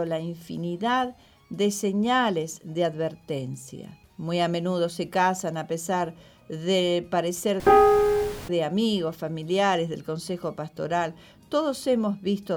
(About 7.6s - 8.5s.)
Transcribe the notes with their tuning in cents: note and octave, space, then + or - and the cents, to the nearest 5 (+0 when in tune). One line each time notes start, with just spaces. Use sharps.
G#4 +0 G5 +0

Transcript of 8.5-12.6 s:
de amigos, familiares, del consejo pastoral, todos hemos visto